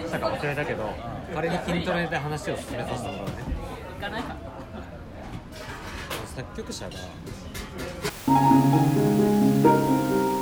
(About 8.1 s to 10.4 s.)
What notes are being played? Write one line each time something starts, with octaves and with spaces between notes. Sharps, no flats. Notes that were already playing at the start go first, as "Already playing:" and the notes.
C#3 A#5
G#5
A#5
C#3
D#3 G#5
G#3
G#3
C#3
D#4 A#4
C4
G3